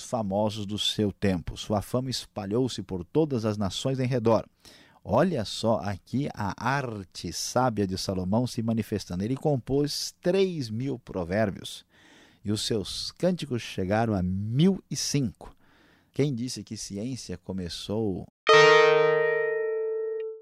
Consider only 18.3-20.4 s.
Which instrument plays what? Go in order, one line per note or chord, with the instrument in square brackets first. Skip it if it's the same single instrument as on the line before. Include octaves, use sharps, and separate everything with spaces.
[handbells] A4 [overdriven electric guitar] A#4 D#5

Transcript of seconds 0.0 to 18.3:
famosos do seu tempo. Sua fama espalhou-se por todas as nações em redor. Olha só aqui a arte sábia de Salomão se manifestando. Ele compôs três mil provérbios e os seus cânticos chegaram a mil e cinco. Quem disse que ciência começou